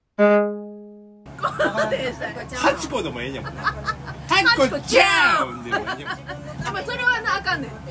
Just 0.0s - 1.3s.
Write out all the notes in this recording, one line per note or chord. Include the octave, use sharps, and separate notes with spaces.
G#3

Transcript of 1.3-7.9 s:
この手したい。八個でもええんやもん。な八個ちゃうん。ででもそれはなあかんねん。